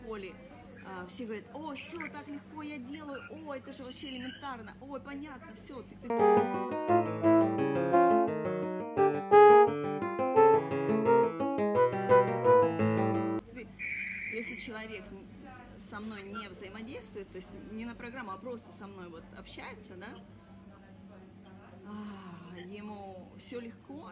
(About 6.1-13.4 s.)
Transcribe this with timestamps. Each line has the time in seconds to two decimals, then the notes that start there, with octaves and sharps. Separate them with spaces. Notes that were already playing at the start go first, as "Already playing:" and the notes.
Already playing: A#3
6.19 G3 G#4
6.37 B3
6.54 F#4
6.71 D#4
6.88 A2 F4
7.06 E3
7.23 A2 E4
7.41 G3
7.58 C#3
7.75 F3
7.93 C#4 F4
8.10 A3
8.27 D#3
8.45 F#3
8.62 D#4
8.80 A#3
8.97 D3 G4
9.14 G3
9.32 D3 G#4
9.49 A#3
9.67 D3
9.84 G3
10.02 F4
10.19 C4
10.36 C#3 A4
10.53 E3
10.71 C#3
10.89 A3
11.05 C3 A#4
11.23 E3
11.40 C#4
11.58 G#3
11.75 B2 B4
11.92 G3
12.09 B2 B4
12.27 A#3
12.44 A2 B4
12.62 E3
12.79 A2
12.97 G3
13.14 A2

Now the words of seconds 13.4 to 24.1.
ты. Если человек со мной не взаимодействует, то есть не на программу, а просто со мной вот общается, да, а, ему все легко,